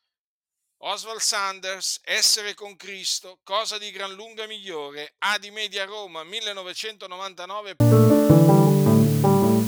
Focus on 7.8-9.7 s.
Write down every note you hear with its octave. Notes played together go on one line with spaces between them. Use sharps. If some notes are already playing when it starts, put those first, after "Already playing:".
Already playing: A#2 D4
A3
D4
D3 E3
G3
G3
A2
A2
G3
A2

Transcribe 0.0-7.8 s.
Oswald Sanders, Essere con Cristo, cosa di gran lunga migliore, A di Media Roma, 1999,